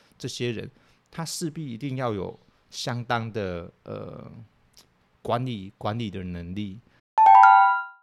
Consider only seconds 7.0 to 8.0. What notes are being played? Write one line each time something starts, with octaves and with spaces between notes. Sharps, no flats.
A5
G5
B5
F6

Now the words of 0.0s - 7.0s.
这些人？他势必一定要有。相当的呃管理管理的能力，